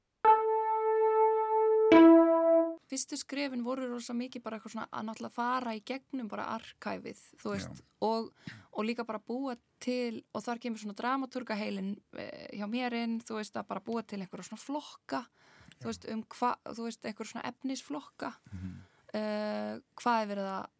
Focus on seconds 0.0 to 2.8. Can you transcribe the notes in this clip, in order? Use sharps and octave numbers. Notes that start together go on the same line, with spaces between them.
A4
E4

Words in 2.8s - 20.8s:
Fyrstu skrefin voru rosa mikið bara eitthvað svona að náttúrulega fara í gegnum bara arkæfið, þú veist, Já. og, og líka bara búa til, og þar kemur svona dramaturga heilin eh, hjá mérinn, þú veist, að bara búa til einhverja svona flokka, þú veist, um hvað, þú veist, einhverja svona efnisflokka, mm hvað er verið að